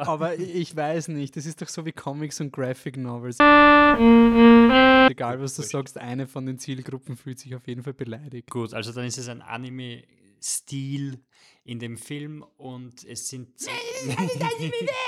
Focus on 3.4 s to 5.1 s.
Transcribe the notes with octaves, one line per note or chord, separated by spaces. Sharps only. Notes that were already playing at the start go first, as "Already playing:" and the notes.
Already playing: D4
A#3
A#3
C4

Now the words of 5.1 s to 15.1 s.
Egal, was du sagst, eine von den Zielgruppen fühlt sich auf jeden Fall beleidigt. Gut, also dann ist es ein Anime-Stil in dem Film und es sind.